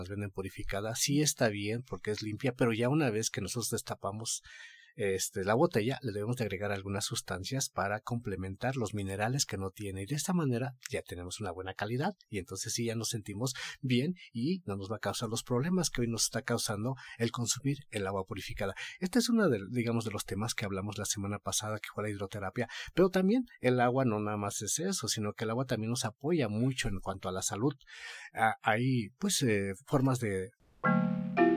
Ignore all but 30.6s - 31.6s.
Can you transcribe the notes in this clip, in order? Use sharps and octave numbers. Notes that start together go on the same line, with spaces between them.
D3 F#3 A3 A#3
B3 E4 F4 G4 F5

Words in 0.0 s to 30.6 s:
las venden purificada. Sí está bien porque es limpia, pero ya una vez que nosotros destapamos este, la botella le debemos de agregar algunas sustancias para complementar los minerales que no tiene y de esta manera ya tenemos una buena calidad y entonces sí ya nos sentimos bien y no nos va a causar los problemas que hoy nos está causando el consumir el agua purificada. Este es uno de, digamos, de los temas que hablamos la semana pasada que fue la hidroterapia, pero también el agua no nada más es eso, sino que el agua también nos apoya mucho en cuanto a la salud. Ah, hay pues eh, formas de